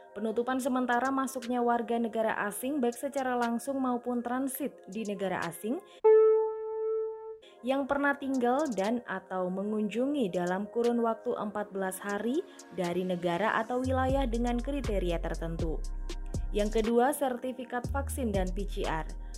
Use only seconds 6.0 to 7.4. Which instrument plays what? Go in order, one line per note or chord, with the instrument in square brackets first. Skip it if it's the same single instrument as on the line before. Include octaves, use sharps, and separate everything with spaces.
[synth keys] A4